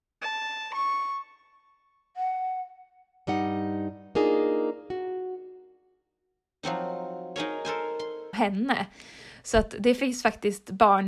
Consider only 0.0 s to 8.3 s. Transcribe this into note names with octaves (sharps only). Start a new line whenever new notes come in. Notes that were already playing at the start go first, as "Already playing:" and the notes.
A5
C#6
F#5
G2 G3 D#4 F#5
A#3 D4 D#4 F4 G#4
F#4
F3 F#3 C4 D#4
D#4 G#4 A#4 C#5
A4 A#4 C5 G#5
C6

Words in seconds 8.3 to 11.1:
henne. Så att det finns faktiskt barn